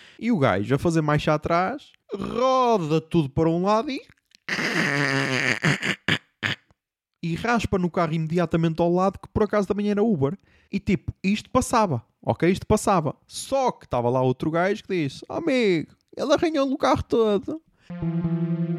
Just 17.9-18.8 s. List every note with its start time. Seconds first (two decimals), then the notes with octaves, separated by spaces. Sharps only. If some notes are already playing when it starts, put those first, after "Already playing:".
Already playing: F3
18.02 E3
18.24 E3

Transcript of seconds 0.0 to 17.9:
e o gajo a fazer mais atrás, roda tudo para um lado e e raspa no carro imediatamente ao lado, que por acaso também era Uber. E tipo, isto passava, ok? Isto passava. Só que estava lá outro gajo que disse: Amigo, ele arranhou o carro todo.